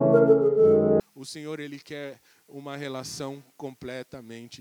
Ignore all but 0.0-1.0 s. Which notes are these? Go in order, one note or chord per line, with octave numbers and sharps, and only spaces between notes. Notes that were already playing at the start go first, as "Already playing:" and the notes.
Already playing: C#3 E3 A3 C#4
A#4
A4
G#4
F#2 D#3 G#3 A4